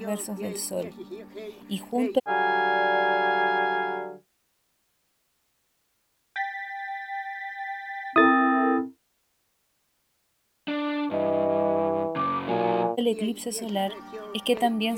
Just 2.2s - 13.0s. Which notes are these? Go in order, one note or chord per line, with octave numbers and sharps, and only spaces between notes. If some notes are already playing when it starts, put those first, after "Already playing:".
D3 F#3 G3 F5 G#5
G5 A6 B6
C4 E4 A4 A#4 D#6 A6
D4
G2 E3 D#5
F#2 C#3 D6
B1 A#2 F#3 G#5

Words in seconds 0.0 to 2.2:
versos del sol. Y junto